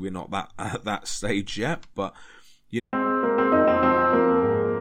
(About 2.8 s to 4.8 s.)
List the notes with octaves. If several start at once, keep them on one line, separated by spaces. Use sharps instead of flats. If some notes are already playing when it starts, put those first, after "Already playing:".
G#3 C4
G#3 A#3
C4
F2 D#4
C4
F3 C4
F2 A#3
G#2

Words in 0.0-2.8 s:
we're not that at that stage yet, but you